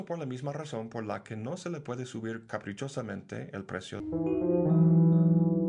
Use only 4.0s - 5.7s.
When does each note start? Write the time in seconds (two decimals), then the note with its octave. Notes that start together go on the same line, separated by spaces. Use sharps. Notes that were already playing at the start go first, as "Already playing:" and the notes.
Already playing: D#4
4.12 E3
4.27 F#4
4.41 F3
4.65 D#3
4.70 E3 F#3
5.12 F#3